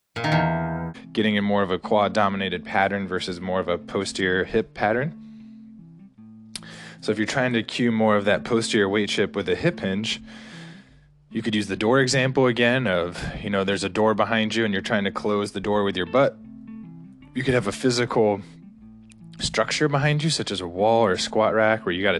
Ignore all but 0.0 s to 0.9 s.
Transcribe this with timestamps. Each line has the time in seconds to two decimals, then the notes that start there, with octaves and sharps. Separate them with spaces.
0.16 A#2
0.24 D#3
0.32 E2